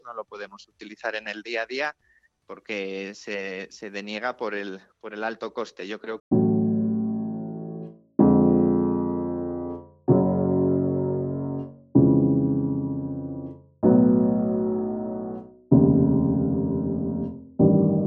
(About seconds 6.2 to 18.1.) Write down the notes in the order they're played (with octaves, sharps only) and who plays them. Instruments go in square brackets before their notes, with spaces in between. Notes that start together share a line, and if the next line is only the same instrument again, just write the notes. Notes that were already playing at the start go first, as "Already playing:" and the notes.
[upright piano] A1 A2 F#3
F2 D3 F3 G#3
F#1 F#2 C#3 F#3
F2 C#3 E3 G#3
B1 A2 F#3 B3
F1 D#2 C#3
A1 G2 D#3 G3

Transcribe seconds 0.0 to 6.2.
no lo podemos utilizar en el día a día porque se, se deniega por el, por el alto coste. Yo creo